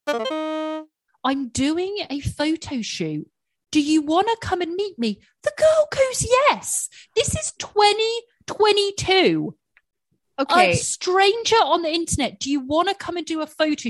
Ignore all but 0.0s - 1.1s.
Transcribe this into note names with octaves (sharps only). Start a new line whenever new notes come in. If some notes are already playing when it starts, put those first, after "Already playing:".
D4
A#3
A3
C5
D#4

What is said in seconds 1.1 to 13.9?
I'm doing a photo shoot. Do you want to come and meet me? The girl goes, Yes. This is 2022 Okay, a stranger on the internet, do you want to come and do a photo